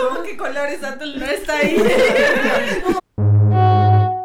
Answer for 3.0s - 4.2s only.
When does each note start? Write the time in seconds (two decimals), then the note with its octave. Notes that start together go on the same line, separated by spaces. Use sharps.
3.18 G#2
3.54 F#4